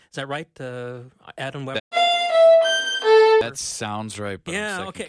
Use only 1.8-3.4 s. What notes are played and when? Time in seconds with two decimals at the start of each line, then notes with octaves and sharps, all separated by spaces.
1.93 F5
2.31 E5
2.62 G6
3.03 A4